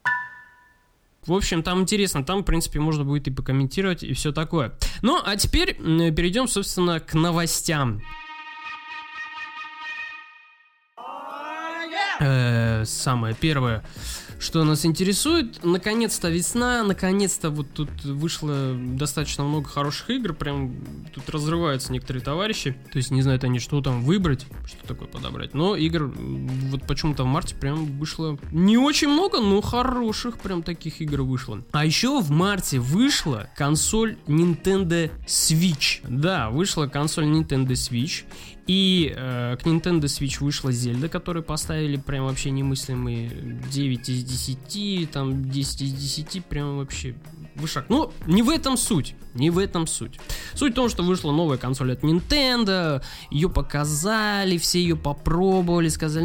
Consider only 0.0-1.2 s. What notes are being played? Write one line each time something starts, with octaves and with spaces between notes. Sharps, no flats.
B5 F#6 A6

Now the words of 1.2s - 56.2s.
В общем, там интересно, там, в принципе, можно будет и покомментировать, и все такое. Ну, а теперь перейдем, собственно, к новостям. Э, самое первое что нас интересует. Наконец-то весна, наконец-то вот тут вышло достаточно много хороших игр, прям тут разрываются некоторые товарищи, то есть не знают они, что там выбрать, что такое подобрать. Но игр вот почему-то в марте прям вышло не очень много, но хороших прям таких игр вышло. А еще в марте вышла консоль Nintendo Switch. Да, вышла консоль Nintendo Switch, и э, к Nintendo Switch вышла Зельда, которую поставили прям вообще немыслимые 9 из 10, там 10 из 10, прям вообще вышаг. Ну, не в этом суть, не в этом суть. Суть в том, что вышла новая консоль от Nintendo, ее показали, все ее попробовали, сказали,